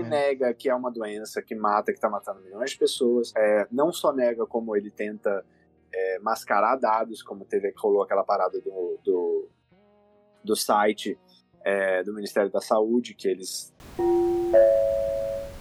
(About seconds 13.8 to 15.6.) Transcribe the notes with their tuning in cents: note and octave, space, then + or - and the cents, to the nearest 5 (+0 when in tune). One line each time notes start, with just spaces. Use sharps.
F4 -10 F#5 +45
C#5 +0 E5 +0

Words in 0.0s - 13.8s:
nega que é uma doença que mata, que está matando milhões de pessoas, é, não só nega como ele tenta é, mascarar dados, como teve rolou aquela parada do, do do site é, do Ministério da Saúde, que eles